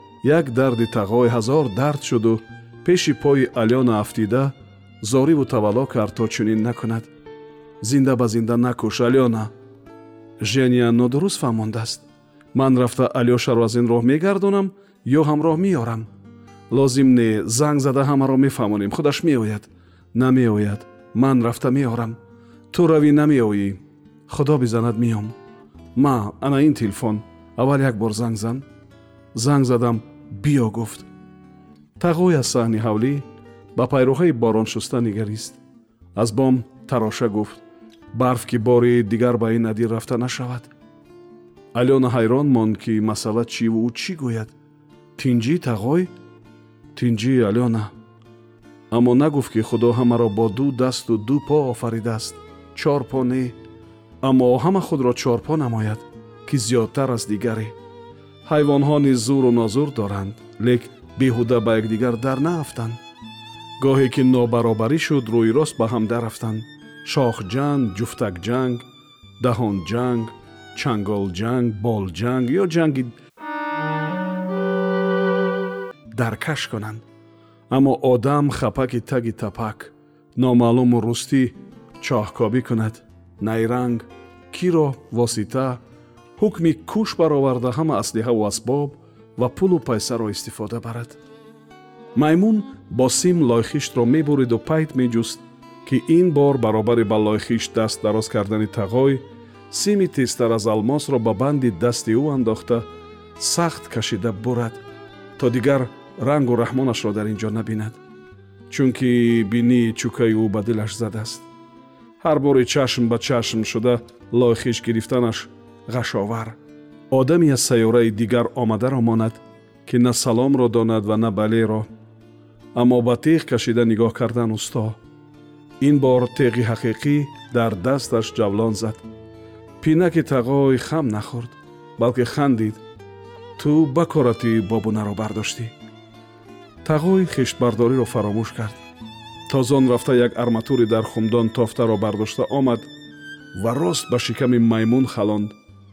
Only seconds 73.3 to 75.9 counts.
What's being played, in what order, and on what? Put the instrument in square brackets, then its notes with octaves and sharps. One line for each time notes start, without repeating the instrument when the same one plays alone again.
[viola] D4 D#4
[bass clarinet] D#3
F#3
[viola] G4 B4